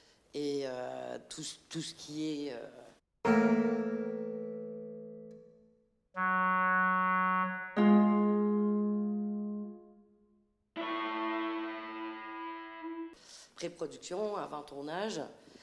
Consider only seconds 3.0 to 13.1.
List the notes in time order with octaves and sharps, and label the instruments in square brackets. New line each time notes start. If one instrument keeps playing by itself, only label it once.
[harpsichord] A2 E3 [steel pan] A#3 A#4
[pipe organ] F#3
[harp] G#3 F4
[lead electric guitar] E4 C#5